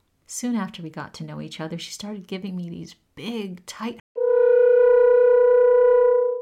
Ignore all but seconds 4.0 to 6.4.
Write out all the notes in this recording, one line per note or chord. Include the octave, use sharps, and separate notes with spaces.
A#4 B4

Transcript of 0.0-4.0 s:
Soon after we got to know each other, she started giving me these big, tight